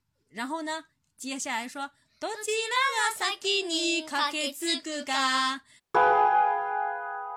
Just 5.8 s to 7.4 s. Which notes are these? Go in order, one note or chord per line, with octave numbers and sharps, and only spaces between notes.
G#4 B4 F5 G5